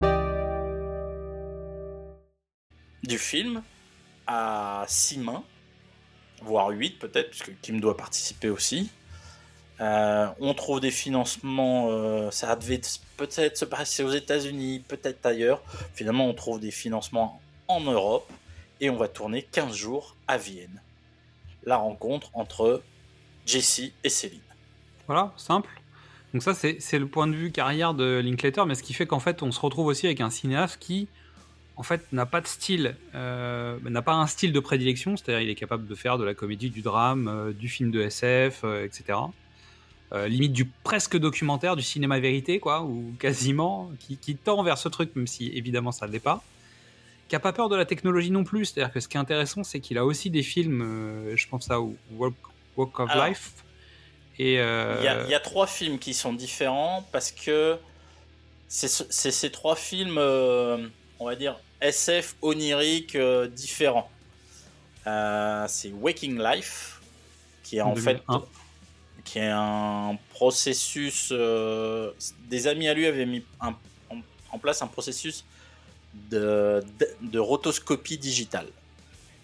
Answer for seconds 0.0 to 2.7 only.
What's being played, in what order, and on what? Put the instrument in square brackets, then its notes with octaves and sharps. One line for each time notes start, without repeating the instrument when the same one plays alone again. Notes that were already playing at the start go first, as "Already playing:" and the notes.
[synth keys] C#2 E3 G4 D5 D#5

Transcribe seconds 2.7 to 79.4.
du film à six mains, voire huit peut-être, puisque Kim doit participer aussi. Euh, on trouve des financements, euh, ça devait peut-être se passer aux États-Unis, peut-être ailleurs. Finalement, on trouve des financements en Europe et on va tourner 15 jours à Vienne. La rencontre entre Jessie et Céline. Voilà, simple. Donc ça, c'est le point de vue carrière de Linklater, mais ce qui fait qu'en fait, on se retrouve aussi avec un cinéaste qui, en fait, n'a pas de style, euh, n'a pas un style de prédilection, c'est-à-dire il est capable de faire de la comédie, du drame, euh, du film de SF, etc. Euh, limite du presque documentaire, du cinéma vérité, quoi, ou quasiment, qui tend vers ce truc, même si évidemment ça ne l'est pas. Qui a pas peur de la technologie non plus, c'est-à-dire que ce qui est intéressant, c'est qu'il a aussi des films, euh, je pense à Walk, Walk of Alors, Life, et euh, Il y, a, il y a trois films qui sont différents parce que c'est ce- c'est ces trois films, euh, on va dire, SF onirique différents. C'est Waking Life, qui est en fait 2001. qui est un processus. des amis à lui avaient mis un- en, en place un processus de, de, de rotoscopie digitale.